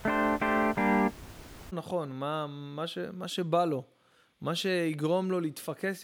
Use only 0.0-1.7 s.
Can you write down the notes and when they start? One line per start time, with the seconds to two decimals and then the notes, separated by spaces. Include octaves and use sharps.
0.05 A3 D4 G4 C5
0.41 A3 D4 G4 C5
0.77 G3 A#3 D4 G4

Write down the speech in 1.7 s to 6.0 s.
נכון, מה, מה, ש, מה שבא לו, מה שיגרום לו להתפקס